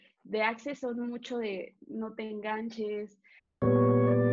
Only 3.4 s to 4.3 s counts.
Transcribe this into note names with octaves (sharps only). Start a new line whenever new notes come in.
A#2 G3 B3 C#5
D5